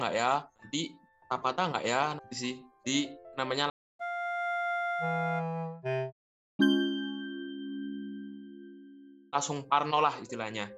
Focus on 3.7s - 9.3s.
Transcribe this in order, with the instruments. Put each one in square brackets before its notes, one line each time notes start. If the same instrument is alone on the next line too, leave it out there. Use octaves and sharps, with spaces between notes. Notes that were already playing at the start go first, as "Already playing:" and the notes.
[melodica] F5
[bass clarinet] E3
C3
[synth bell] G#3 C#4 F4 G6 G7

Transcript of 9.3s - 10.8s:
langsung parno lah istilahnya.